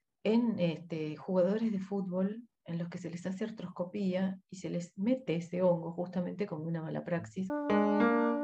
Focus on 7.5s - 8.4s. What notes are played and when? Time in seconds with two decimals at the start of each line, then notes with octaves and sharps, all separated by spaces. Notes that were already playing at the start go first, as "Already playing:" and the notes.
Already playing: D4
7.70 G#3
8.00 A#3